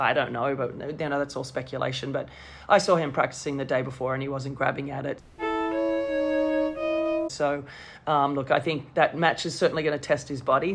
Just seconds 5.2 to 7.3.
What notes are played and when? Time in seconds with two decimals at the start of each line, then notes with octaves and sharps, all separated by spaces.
5.40 E4 A4
5.75 C#5
6.09 D#4
6.78 E4 D#5